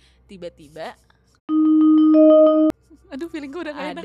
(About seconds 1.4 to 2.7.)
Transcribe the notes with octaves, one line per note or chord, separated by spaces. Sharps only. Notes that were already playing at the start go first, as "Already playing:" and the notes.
D#4
D#4
D#4
D#4
D#5
D#4
D#4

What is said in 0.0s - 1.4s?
Tiba-tiba